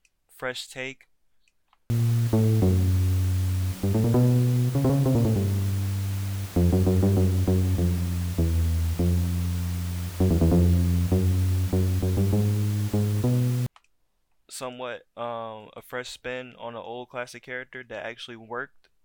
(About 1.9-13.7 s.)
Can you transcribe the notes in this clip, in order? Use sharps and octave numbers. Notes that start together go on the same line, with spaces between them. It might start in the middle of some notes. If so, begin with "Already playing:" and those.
Already playing: A#2
A2
F#2
G2
A2
A#2
B2
C#3
C3
C#3
C3
A#2
A2
G2
F2
F#2
F#2
G2
F#2
F#2
F2
E2
F2
F#2
E2
E2
F2
F#2
F#2
F#2
G2
G#2
G#2
B2